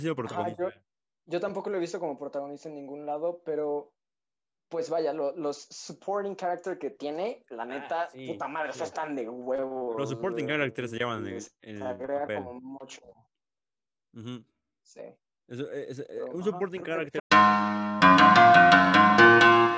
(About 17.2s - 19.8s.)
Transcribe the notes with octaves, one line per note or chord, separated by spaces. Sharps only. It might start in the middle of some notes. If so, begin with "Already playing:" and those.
G#2
F#2
G#2
A#2
F2
F#2
G#2
A#2
A#2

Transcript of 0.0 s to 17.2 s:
sido protagonista. yo- Yo tampoco lo he visto como protagonista en ningún lado, pero pues vaya, lo- los supporting character que tiene, la neta, Ah, sí, puta madre, sí. esos están de huevos. Los supporting characters se Les el agrega papel. como mucho. Sí. Eso, Pero, un ajá, supporting creo character.